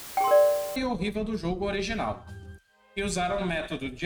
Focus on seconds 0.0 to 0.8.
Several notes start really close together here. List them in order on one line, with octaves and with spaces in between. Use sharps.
G5 G#4 C6 A#4 D5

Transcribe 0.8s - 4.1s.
e horrível do jogo original. E usaram um método de